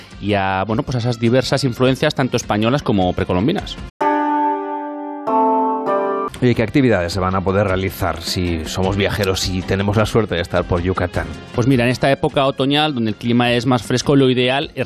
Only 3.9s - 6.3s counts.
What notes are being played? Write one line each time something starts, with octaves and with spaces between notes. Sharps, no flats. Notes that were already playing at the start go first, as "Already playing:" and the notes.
D4 G4 F#5 G#5
A3 C4
G3 D5 G5